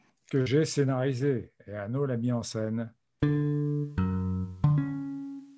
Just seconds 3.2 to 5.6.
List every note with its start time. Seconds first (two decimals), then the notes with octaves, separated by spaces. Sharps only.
3.23 D3
3.98 F#2
4.64 D3
4.78 C#4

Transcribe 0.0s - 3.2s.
que j'ai scénarisé, et Anno l'a mis en scène.